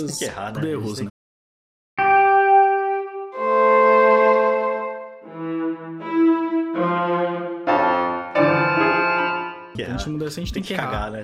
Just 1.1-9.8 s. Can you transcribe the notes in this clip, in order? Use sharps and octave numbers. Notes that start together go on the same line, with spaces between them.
G4
A3 C5
E3
E4
F3
F2 F4 C#5 A5
D3 E3 F3 D5
E4 G#4
B5